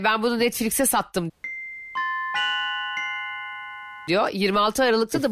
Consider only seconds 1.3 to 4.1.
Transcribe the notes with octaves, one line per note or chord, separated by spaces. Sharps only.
C7
C6 A6
G#5 F#6 B6 F7 F#7
C7